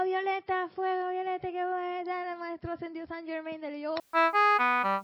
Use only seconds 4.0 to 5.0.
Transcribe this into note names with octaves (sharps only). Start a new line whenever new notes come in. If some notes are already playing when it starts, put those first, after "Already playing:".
E4
G#4
B3
G3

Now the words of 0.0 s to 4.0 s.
violeta, fuego violeta, que voy a dar el maestro ascendió San Germain, yo